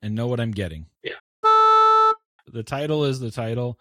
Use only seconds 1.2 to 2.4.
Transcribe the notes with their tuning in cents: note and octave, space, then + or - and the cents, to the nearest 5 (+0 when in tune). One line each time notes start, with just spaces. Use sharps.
A4 -5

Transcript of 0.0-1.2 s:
and know what I'm getting. Yeah.